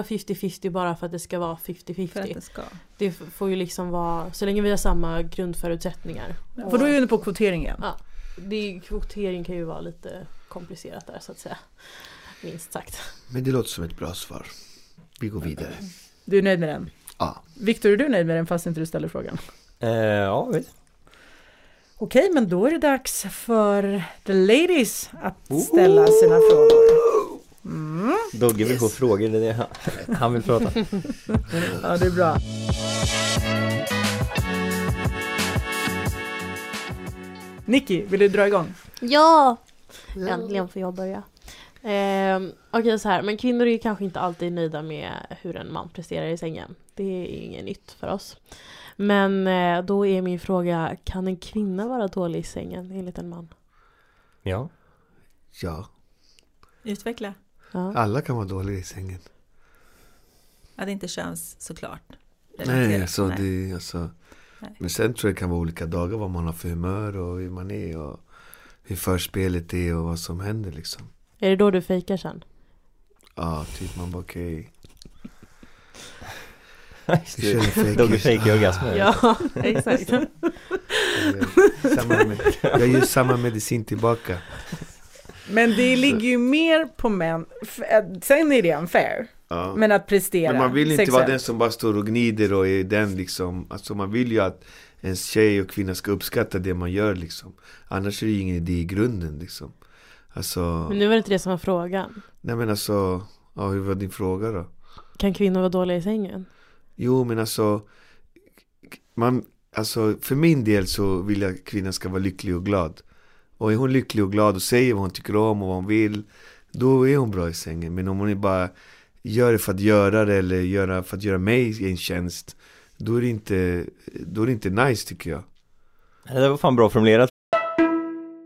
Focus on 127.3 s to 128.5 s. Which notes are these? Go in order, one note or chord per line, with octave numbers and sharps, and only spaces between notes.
E5
E4